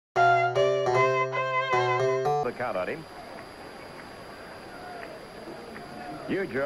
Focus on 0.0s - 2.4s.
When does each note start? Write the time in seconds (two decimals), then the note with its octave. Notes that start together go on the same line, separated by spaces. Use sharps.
0.16 B2 F5
0.56 C3 D5
0.86 B2
0.94 C3 C5
1.34 C5
1.73 B2
2.00 C3
2.25 D3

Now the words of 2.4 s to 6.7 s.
the count on him. Ujdur